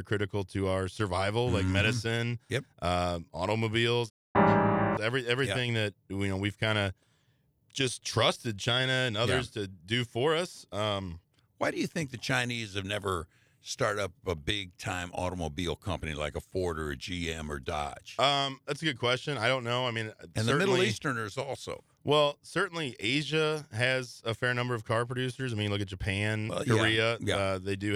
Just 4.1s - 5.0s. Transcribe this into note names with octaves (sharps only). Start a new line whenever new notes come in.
A1 G#2 E3 G3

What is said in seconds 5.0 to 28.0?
every everything that you know we've kind of just trusted China and others to do for us. Um, Why do you think the Chinese have never started up a big time automobile company like a Ford or a GM or Dodge? um, that's a good question. I don't know. I mean, and the Middle Easterners also. Well, certainly Asia has a fair number of car producers. I mean, look at Japan, Well, yeah, Korea. yeah. Uh, they do